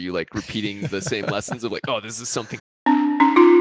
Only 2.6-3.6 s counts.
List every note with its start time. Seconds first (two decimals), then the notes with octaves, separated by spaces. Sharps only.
2.86 C4 D4
3.20 C#4 D#4
3.36 D#4 F4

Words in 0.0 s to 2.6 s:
you like repeating the same lessons of like, oh, this is something